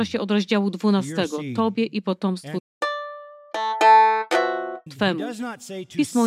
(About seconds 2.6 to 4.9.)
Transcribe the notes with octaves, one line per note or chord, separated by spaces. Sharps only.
D5
A3
A3 A4
B2 F3 F#4 E5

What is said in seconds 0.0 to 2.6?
się od rozdziału 12. Tobie i potomstwu